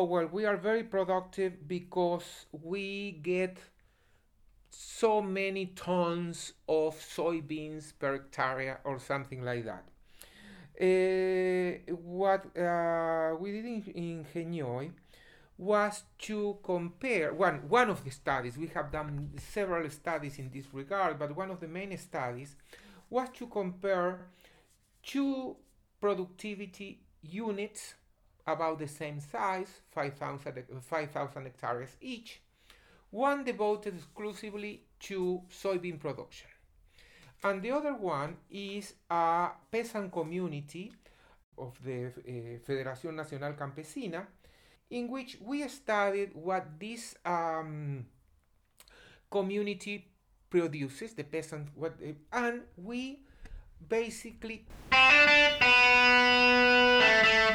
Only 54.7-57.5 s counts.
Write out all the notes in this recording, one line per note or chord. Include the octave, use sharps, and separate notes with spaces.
C4
D4
D4
B3
A3
A3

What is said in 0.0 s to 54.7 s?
well we are very productive because we get so many tons of soybeans per hectare or something like that. Uh, what uh, we did in, in was to compare one one of the studies we have done several studies in this regard but one of the main studies was to compare two productivity units about the same size 5000 5000 hectares each. One devoted exclusively to soybean production. And the other one is a peasant community of the uh, Federación Nacional Campesina in which we studied what this um, community produces, the peasant, what, and we basically